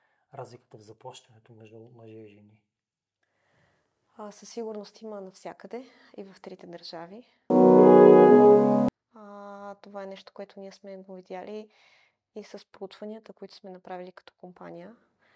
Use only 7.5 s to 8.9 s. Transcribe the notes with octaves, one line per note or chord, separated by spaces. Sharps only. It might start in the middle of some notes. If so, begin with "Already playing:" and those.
Already playing: D#3 F#3 B3
G#4
C#3 G#3 B3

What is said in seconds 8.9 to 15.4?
А, това е нещо, което ние сме го видяли и с проучванията, които сме направили като компания.